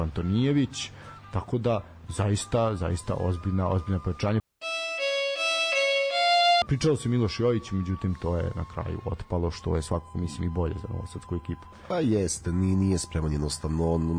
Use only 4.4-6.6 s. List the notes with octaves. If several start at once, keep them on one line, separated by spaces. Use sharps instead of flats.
E5
C#5
E5
C#5
F5